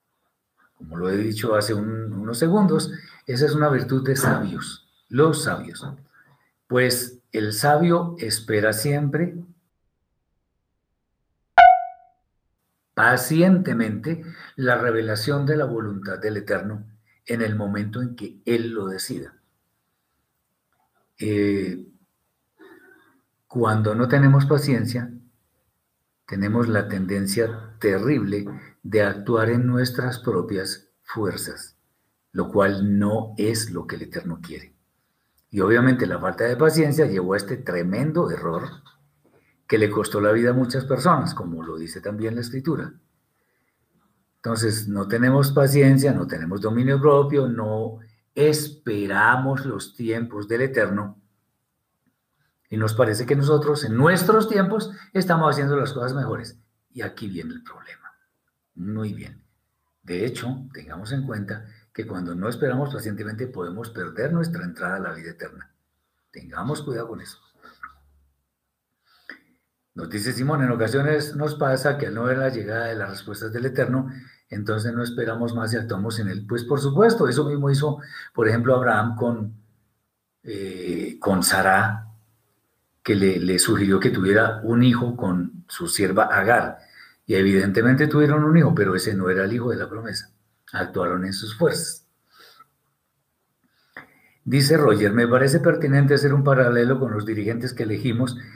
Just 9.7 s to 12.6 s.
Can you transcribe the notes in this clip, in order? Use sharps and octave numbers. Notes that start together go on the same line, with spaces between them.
F5 F#5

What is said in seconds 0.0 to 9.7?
Como lo he dicho hace unos segundos, esa es una virtud de sabios, los sabios. Pues el sabio espera siempre